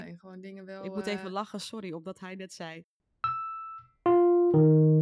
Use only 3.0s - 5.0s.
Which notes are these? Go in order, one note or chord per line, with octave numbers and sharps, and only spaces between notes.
E6
F4
D#3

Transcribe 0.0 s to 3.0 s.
Ik- en gewoon dingen wel. ik moet eh, even lachen, sorry, omdat hij net zei...